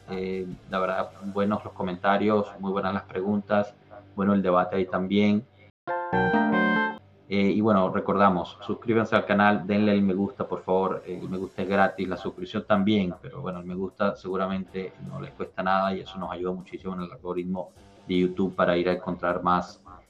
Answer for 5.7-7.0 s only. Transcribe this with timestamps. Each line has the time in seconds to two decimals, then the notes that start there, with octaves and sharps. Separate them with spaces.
5.88 F4 C5 A5
6.13 B1 F#3 A#4 G5 A5
6.33 A3 A#3 D4 A#5
6.52 F#3 C5
6.76 A4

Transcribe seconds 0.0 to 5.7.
Eh, la verdad, buenos los comentarios, muy buenas las preguntas, bueno el debate ahí también.